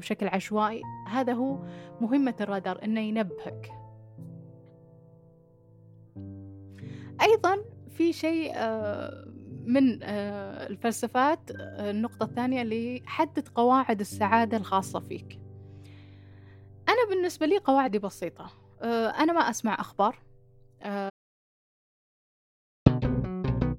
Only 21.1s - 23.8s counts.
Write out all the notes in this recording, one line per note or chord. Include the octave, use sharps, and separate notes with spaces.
B2 D3
D1 B1 C3 B3
F#3
A#1 C3
B1 D#3 B3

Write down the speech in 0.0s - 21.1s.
بشكل عشوائي. هذا هو مهمة الرادار إنه ينبهك. أيضا في شيء آه، من آه، الفلسفات آه، النقطة الثانية اللي حدد قواعد السعادة الخاصة فيك. أنا بالنسبة لي قواعدي بسيطة. أنا ما أسمع أخبار.